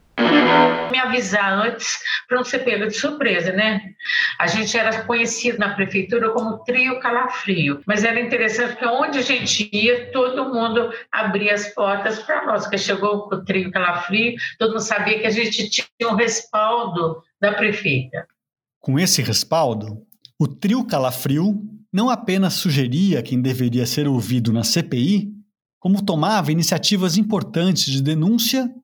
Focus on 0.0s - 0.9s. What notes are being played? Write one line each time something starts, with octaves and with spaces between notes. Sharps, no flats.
A#2
E3
D3
B2
E2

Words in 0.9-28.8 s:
me avisar antes para não ser pego de surpresa, né? A gente era conhecido na prefeitura como trio calafrio, mas era interessante porque onde a gente ia, todo mundo abria as portas para nós. Porque chegou o trio calafrio, todo mundo sabia que a gente tinha um respaldo da prefeita. Com esse respaldo, o trio calafrio não apenas sugeria quem deveria ser ouvido na CPI, como tomava iniciativas importantes de denúncia